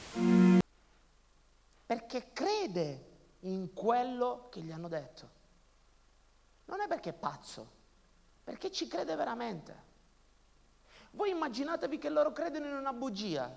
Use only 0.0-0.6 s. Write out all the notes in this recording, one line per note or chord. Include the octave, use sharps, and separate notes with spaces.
F#3 A#3 F4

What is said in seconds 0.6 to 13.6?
perché crede in quello che gli hanno detto. Non è perché è pazzo, perché ci crede veramente. Voi immaginatevi che loro credono in una bugia.